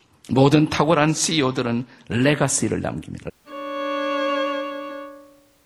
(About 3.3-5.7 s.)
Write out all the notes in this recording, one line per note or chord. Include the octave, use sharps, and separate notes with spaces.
D4 C#5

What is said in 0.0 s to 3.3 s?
모든 탁월한 CEO들은 레가시를 남깁니다.